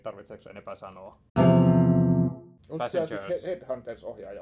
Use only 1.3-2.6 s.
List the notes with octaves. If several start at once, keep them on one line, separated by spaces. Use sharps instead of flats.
E2 C3 E3 F3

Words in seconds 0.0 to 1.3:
tarvitseeko enempää sanoa?